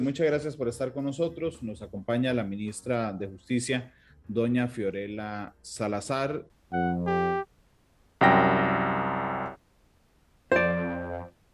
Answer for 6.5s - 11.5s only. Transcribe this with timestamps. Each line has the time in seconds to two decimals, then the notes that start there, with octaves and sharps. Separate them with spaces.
6.73 F2 F#5
7.07 G4
8.21 C2 F#2 G5 A#6
10.52 F2 C5 D5